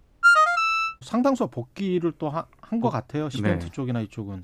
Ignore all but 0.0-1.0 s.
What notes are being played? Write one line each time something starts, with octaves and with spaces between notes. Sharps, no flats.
F6
D#5
F5
E6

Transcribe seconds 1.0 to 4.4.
상당수 복귀를 또 한 것 같아요. 시멘트 네. 쪽이나 이쪽은.